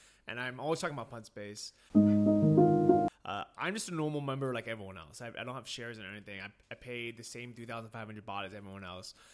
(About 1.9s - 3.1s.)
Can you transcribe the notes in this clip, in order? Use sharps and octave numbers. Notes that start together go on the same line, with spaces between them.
G#2 D#4 D#5
D#4 D#5
D#3
F4 F5
F4 F5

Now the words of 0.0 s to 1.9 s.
and I'm always talking about Punspace.